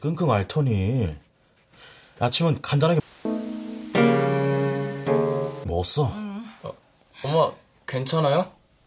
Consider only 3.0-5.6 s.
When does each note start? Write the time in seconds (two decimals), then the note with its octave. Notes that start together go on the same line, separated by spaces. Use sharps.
3.25 A3 B3 D#4
3.95 C#3 F3 G3 A#3
5.07 D#2 C#3 G#4 A4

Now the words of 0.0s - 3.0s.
끙끙 앓더니 아침은 간단하게